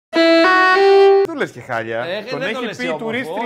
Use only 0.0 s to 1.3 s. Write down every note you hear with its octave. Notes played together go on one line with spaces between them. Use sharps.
E4
F#4
G4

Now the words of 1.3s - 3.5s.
το λες και χάλια. Ε, Τον δεν το έχει λες πει όμως. τουρίστρια